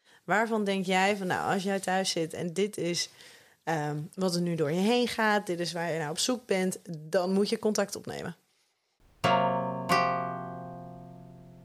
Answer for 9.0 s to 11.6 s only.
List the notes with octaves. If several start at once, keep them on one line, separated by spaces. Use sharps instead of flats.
C3 F#3 A#3
F3 F#4 G4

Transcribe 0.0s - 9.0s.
Waarvan denk jij van, nou, als jij thuis zit en dit is ehm, wat er nu door je heen gaat, dit is waar je nou op zoek bent, dan moet je contact opnemen.